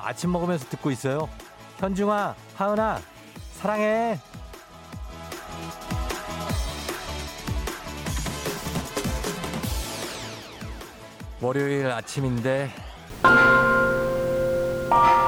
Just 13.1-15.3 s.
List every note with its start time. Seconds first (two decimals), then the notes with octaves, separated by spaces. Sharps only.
13.24 C3 F3 A#3 C6 F6
14.91 A#5 D6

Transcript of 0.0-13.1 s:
아침 먹으면서 듣고 있어요. 현중아, 하은아, 사랑해. 월요일 아침인데